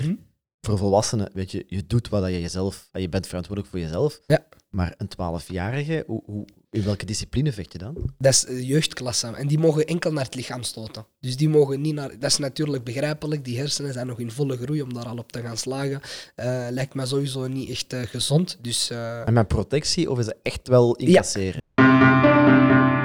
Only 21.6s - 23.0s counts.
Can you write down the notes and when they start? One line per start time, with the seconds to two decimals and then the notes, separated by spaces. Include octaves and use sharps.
21.78 C3
22.01 C3
22.23 D4
22.47 C3
22.70 C3